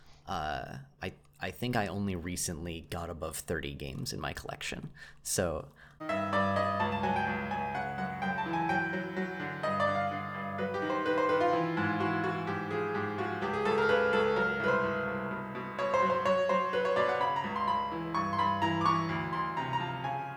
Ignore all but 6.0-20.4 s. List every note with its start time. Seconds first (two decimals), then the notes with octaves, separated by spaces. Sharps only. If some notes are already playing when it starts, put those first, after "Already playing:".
Already playing: D#3 D#5
6.09 G2 E5
6.32 G2 D5
6.56 G2 D#5
6.80 C#2 A5
6.92 A5
7.03 F#3 G#5
7.16 G5
7.27 C#2
7.51 C#2 G#5
7.75 C#3 F#5
7.98 F#2 F#5
8.22 F#2 G5
8.38 A5
8.46 E3
8.53 G#5
8.69 F#3 G5
8.93 F#3
9.17 F#3
9.40 D3
9.63 G2 D#5
9.80 D5
9.87 D3
9.95 F5
10.11 D3
10.34 G2
10.58 F#3 B4
10.74 G4
10.82 D#3
10.90 C5
11.06 D#3 B4
11.18 C5
11.29 D#3 B4
11.40 F4
11.53 E3
11.77 G#2
12.00 E3 F#4
12.24 E3 F#4
12.47 G#2 G4
12.71 F3 G#4
12.94 G#2 G4
13.18 F3 F#4
13.42 C#2 G4
13.53 G#4
13.65 C#2 A4
13.78 A#4
13.89 C#3 B4
14.13 C#2 A4
14.36 F#3 A#4
14.60 C2 B4
14.68 C5
14.84 C2
15.07 C2
15.31 B2
15.55 B2
15.78 B2 C#5
15.94 C5
16.02 F#3
16.10 C5
16.25 F#3 C#5
16.49 F#3 C5
16.73 F#3 B4
16.85 C#5
16.96 B2 D5
17.09 F#5
17.20 C#3 B5
17.36 A#5
17.44 C#2
17.56 C6
17.67 C#2 B5
17.91 E3
18.15 G2 C#6
18.33 C6
18.38 G2 B5
18.62 E3 A#5
18.81 D6
18.86 E3 C#6
19.09 D2
19.33 D2 C6
19.57 C3 A#5
19.73 A#5
19.80 F3 A5
20.04 C#3 G#5